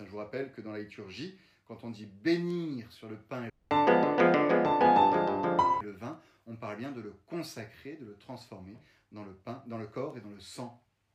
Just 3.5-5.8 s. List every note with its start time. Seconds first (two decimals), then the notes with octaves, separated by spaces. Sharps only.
3.71 D3 A5
3.87 F3 G#3 B3
4.03 D3
4.18 F3 G#3 B3
4.34 D3
4.49 F3 G#3 B3
4.65 D3 A5
4.81 F3 G#3 B3 G#5
4.96 G2 A5
5.12 D3 F3 G#3
5.27 G2
5.43 D3 F3 G#3
5.59 B5